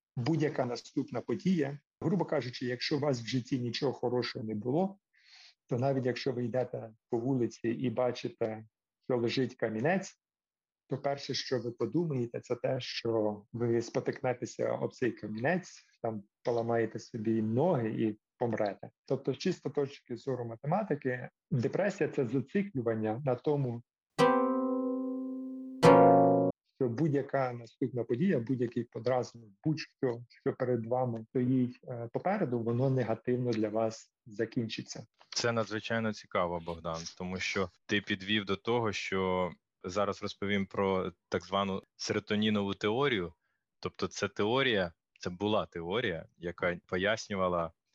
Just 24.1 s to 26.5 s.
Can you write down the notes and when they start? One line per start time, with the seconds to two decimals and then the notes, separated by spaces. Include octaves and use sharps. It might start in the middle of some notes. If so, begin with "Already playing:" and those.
24.18 B3 C4 G4
25.83 B2 F3 A#3 B3 C#4